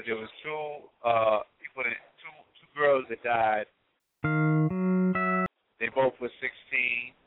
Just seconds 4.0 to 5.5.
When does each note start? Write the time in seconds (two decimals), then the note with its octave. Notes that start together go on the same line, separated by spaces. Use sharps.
4.24 D#3 F5
4.70 F#3
5.15 F#3 E5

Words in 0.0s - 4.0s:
There was two uh people that two two girls that died.